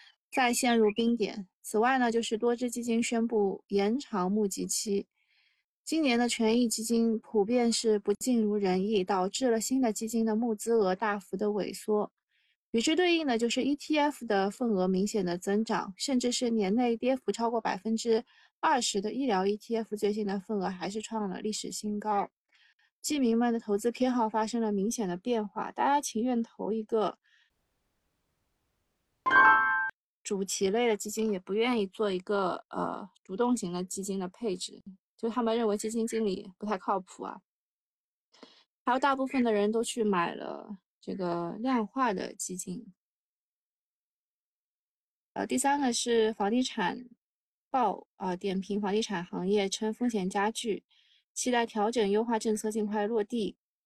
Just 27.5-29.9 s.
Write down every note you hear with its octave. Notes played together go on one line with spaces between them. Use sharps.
A5 C6 C#6 E6 G6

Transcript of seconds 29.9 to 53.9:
主题类的基金，也不愿意做一个呃主动型的基金的配置，就他们认为基金经理不太靠谱啊。还有大部分的人都去买了这个量化的基金。呃，第三个是房地产报啊，点评房地产行业称风险加剧，期待调整优化政策尽快落地。